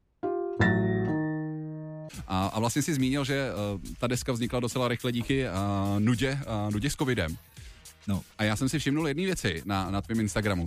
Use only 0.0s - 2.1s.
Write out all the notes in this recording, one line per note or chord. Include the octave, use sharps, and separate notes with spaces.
F4 G4
A1 F#3 F#4 A6 A#6
D#3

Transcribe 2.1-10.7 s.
a, a vlastně si zmínil, že uh, ta deska vznikla docela rychle díky uh, nudě, uh, nudě s covidem. No, A já jsem si všimnul jedné věci na, na tvém Instagramu.